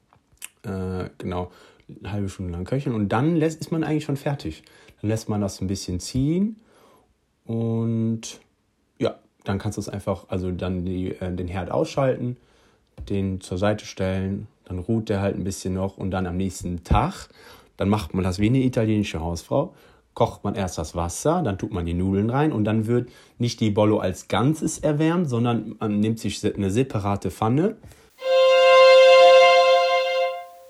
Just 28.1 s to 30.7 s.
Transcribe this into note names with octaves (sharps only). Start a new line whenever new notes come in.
C5 F5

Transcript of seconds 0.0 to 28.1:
Äh, genau, eine halbe Stunde lang köcheln und dann lässt, ist man eigentlich schon fertig. Dann lässt man das ein bisschen ziehen und ja, dann kannst du es einfach, also dann die, äh, den Herd ausschalten, den zur Seite stellen, dann ruht der halt ein bisschen noch und dann am nächsten Tag, dann macht man das wie eine italienische Hausfrau, kocht man erst das Wasser, dann tut man die Nudeln rein und dann wird nicht die Bollo als Ganzes erwärmt, sondern man nimmt sich eine separate Pfanne,